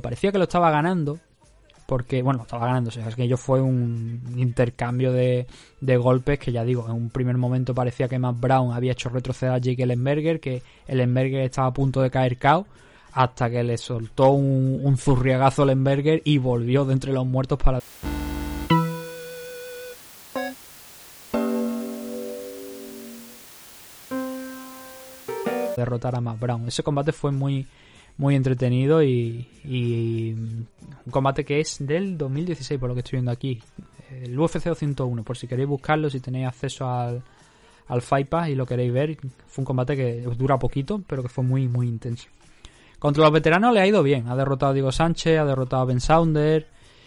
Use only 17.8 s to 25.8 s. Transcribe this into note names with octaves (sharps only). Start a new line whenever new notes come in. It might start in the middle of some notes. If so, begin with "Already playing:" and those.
G1 C#2 D4
E3 B4 B5 E6
C4 C#5 F#5 G#6
A#3 C#4 G4 B4 D5
C4
G4 A4 A#4
F#3 A#3 B3 D5 G5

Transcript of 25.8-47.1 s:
derrotar a Matt Brown. Ese combate fue muy, muy entretenido y, y, un combate que es del 2016 por lo que estoy viendo aquí. El UFC 201, por si queréis buscarlo, si tenéis acceso al, al Fight Pass y lo queréis ver. Fue un combate que dura poquito, pero que fue muy, muy intenso. Contra los veteranos le ha ido bien. Ha derrotado a Diego Sánchez, ha derrotado a Ben Sounder,